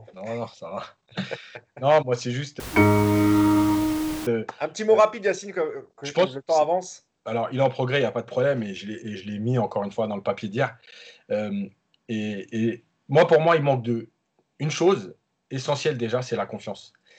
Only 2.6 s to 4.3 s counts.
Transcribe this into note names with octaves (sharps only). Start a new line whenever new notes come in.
G#2 D#4 C#7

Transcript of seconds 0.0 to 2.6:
Non, non, ça va. non, moi, c'est juste.